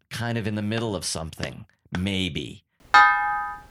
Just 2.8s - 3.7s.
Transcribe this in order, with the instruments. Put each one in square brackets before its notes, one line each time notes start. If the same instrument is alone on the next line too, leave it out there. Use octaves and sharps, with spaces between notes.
[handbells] G#5 B5 D#6 F6 G6 A6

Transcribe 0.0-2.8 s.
kind of in the middle of something, maybe,